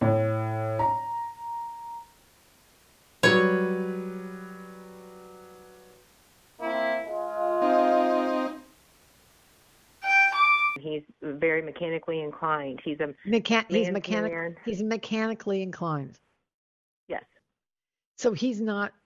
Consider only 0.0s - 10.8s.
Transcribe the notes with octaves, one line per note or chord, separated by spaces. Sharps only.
A2
A#5
F#3 G3 B4 C#5
A#3 C4 E4
G#3 F4
C4 D#4
G5
D6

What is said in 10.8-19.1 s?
he's very mechanically inclined. He's a Mechan- he's mechanic. man. He's mechanically inclined. yes, So he's not